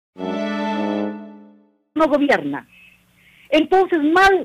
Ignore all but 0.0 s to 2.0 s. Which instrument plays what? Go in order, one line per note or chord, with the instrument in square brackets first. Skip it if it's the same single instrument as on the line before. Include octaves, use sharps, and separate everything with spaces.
[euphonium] F#2 [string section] G#3 D4 A4 E5
[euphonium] G#2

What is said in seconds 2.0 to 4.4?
no gobierna. Entonces mal,